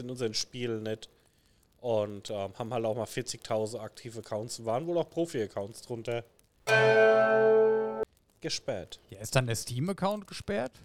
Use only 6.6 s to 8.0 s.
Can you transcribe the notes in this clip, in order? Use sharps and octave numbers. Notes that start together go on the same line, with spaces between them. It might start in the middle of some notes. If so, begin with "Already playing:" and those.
C3 A3 C#4 A4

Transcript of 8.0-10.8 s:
gesperrt. Ja, ist dann der Steam-Account gesperrt?